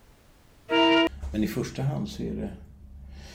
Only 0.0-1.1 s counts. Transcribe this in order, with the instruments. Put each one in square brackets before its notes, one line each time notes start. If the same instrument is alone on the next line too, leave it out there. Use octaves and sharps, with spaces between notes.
[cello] E4 [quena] A#4